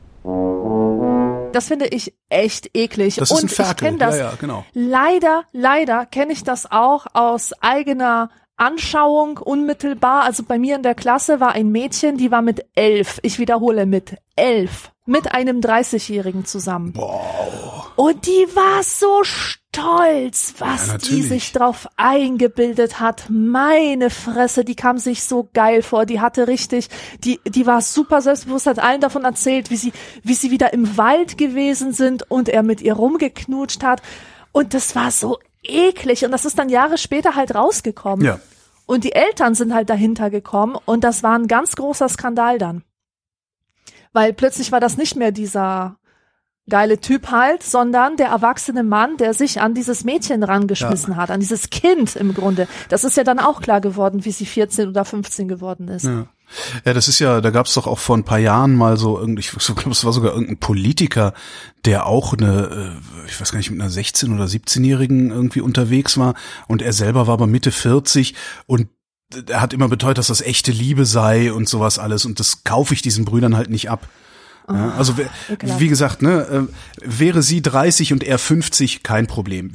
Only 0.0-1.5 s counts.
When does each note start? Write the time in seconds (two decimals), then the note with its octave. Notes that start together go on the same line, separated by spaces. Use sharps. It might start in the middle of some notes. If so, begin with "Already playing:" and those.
0.25 F#2
0.61 A2
0.98 B2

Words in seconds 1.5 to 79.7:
Das finde ich echt eklig. Das ist und ein Ferkel. ich kenne das. Ja, ja, genau. Leider, leider kenne ich das auch aus eigener Anschauung unmittelbar. Also bei mir in der Klasse war ein Mädchen, die war mit elf. Ich wiederhole, mit elf mit einem 30-Jährigen zusammen. Wow. Und die war so stolz, was ja, die sich drauf eingebildet hat. Meine Fresse, die kam sich so geil vor. Die hatte richtig, die, die war super selbstbewusst, hat allen davon erzählt, wie sie, wie sie wieder im Wald gewesen sind und er mit ihr rumgeknutscht hat. Und das war so eklig. Und das ist dann Jahre später halt rausgekommen. Ja. Und die Eltern sind halt dahinter gekommen und das war ein ganz großer Skandal dann. Weil plötzlich war das nicht mehr dieser geile Typ halt, sondern der erwachsene Mann, der sich an dieses Mädchen rangeschmissen ja. hat, an dieses Kind im Grunde. Das ist ja dann auch klar geworden, wie sie 14 oder 15 geworden ist. Ja. Ja, das ist ja, da gab es doch auch vor ein paar Jahren mal so irgendwie, ich glaube, es war sogar irgendein Politiker, der auch eine, äh, ich weiß gar nicht, mit einer 16- oder 17-Jährigen irgendwie unterwegs war und er selber war aber Mitte 40 und er hat immer beteuert, dass das echte Liebe sei und sowas alles und das kaufe ich diesen Brüdern halt nicht ab. Ja, also wie gesagt, ne, äh, wäre sie 30 und er 50, kein Problem.